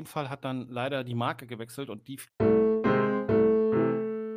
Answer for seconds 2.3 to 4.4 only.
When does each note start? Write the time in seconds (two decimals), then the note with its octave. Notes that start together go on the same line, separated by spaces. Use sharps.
2.40 C2 A3
2.84 C3 D#3 G#3 C4
3.28 C2 A3
3.72 C3 E3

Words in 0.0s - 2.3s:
Fall hat dann leider die Marke gewechselt und die,